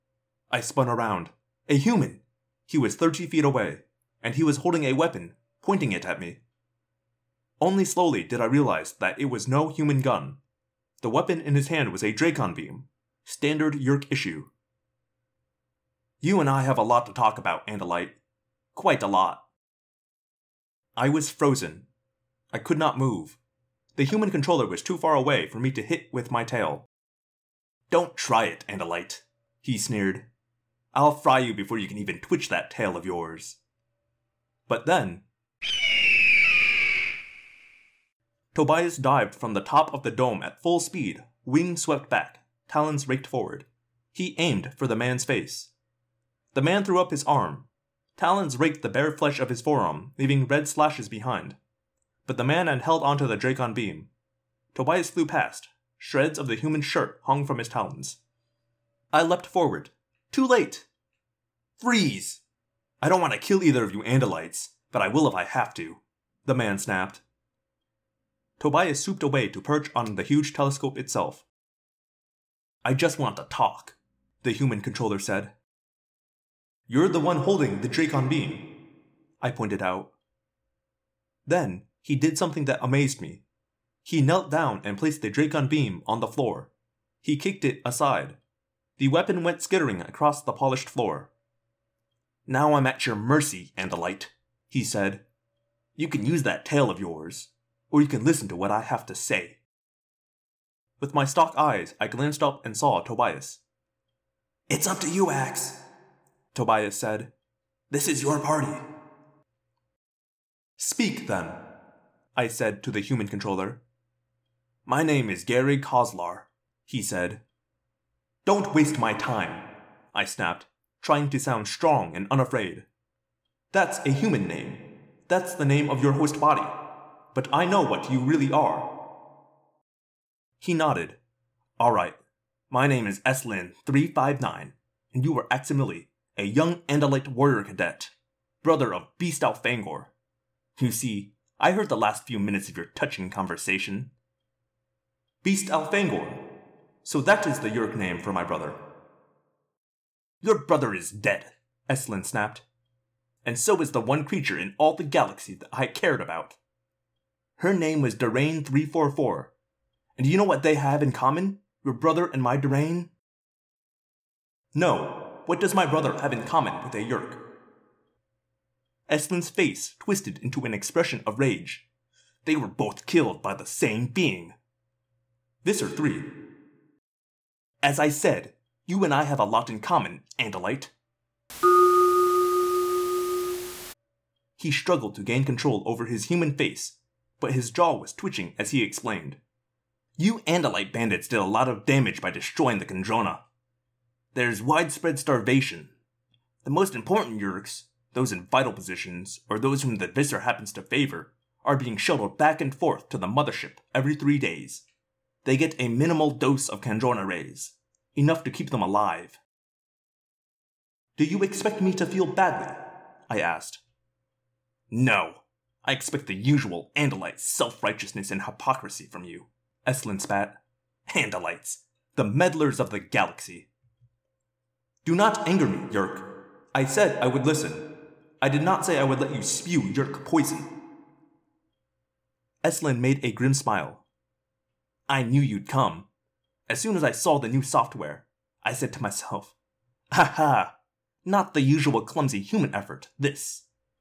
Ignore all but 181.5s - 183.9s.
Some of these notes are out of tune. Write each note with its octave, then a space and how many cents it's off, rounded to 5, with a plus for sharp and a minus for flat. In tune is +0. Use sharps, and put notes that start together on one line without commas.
F#4 -45 D#6 -15